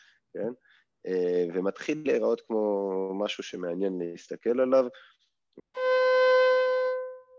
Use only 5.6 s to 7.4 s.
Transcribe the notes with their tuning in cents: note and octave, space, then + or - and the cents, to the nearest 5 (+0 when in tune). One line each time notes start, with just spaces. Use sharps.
C5 -40